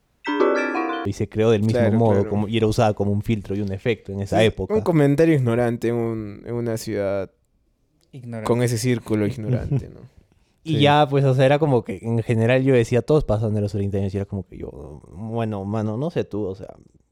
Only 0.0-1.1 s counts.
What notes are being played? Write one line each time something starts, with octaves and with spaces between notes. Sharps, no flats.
D4 G#4 A#5 G6 B6 E7
C4 E4 F4 G4 A4 D5
D6 F6 G#6 A6 D7 E7
E4 F5 F#5
C6 G7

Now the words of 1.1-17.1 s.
y se creó del mismo Claro, modo claro. como, y era usada como un filtro y un efecto en esa Sí, época. Un comentario ignorante en, un- en una ciudad Ignorante. con ese círculo ignorante, ¿no? Y Sí. ya, pues, o sea, era como que en general yo decía, todos pasan de los 30 años y era como que yo, bueno, mano, no sé tú, o sea,